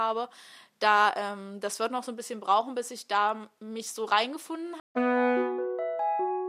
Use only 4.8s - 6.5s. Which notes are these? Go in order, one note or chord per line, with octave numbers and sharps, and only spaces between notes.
B3 E5
G#5
F#4
B4
E5
G#5
F#4